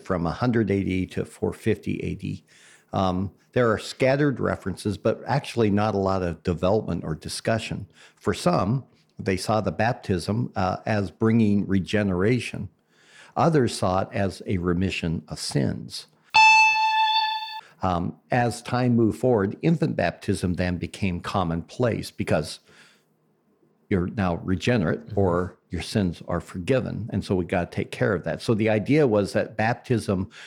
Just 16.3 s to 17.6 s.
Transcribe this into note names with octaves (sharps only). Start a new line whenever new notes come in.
A5